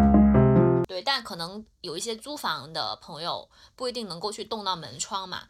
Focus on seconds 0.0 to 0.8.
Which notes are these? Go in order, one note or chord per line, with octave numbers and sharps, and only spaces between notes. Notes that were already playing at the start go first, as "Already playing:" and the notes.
Already playing: C#2
G#3
C3
F3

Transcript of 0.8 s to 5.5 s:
对，但可能有一些租房的朋友不一定能够去动到门窗嘛。